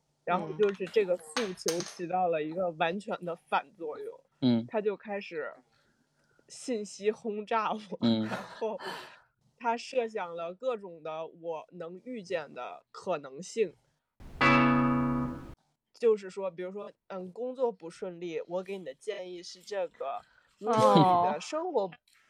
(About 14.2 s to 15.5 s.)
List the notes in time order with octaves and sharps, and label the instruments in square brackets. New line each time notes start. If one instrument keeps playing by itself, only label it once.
[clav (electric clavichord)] C#3 B3 E4 C#5 A5